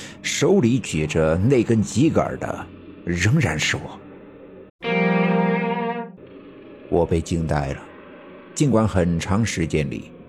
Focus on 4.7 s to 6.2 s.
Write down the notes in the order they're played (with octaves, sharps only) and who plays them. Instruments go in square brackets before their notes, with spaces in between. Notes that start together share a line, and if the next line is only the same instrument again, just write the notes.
[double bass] F3 G3 [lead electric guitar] A#3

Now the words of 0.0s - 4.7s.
手里举着那根秸秆的，仍然是我。